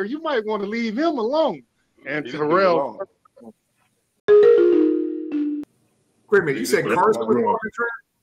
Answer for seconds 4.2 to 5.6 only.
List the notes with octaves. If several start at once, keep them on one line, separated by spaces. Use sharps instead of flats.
G#4
A#4
F4
D#4
D4